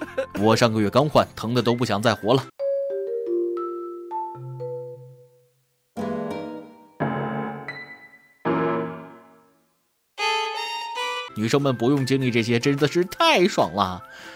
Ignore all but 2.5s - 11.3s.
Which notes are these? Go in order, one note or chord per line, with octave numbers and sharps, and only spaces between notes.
C#5
G4
A#4
F4
E6
A5
C3
B4
G2 E3 G#3 A#3
D#4 A#4
F#1 D2
B6
F#2 A#2 E3
G#4 A4
A#5
B4 D6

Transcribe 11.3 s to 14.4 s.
女生们不用经历这些，真的是太爽了。